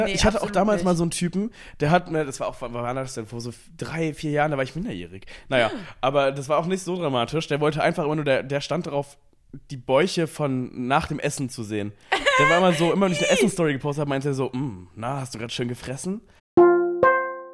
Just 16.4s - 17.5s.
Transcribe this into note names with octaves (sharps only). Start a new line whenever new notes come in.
F4
C5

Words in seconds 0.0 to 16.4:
nee, ich hatte auch damals nicht. mal so einen Typen, der hat mir, das war auch, wann war das denn, vor so drei, vier Jahren, da war ich minderjährig. Naja, aber das war auch nicht so dramatisch. Der wollte einfach immer nur, der, der stand darauf, die Bäuche von nach dem Essen zu sehen. Der war immer so, immer wenn ich eine Essensstory gepostet habe, meinte er so, "Mm, na, hast du gerade schön gefressen?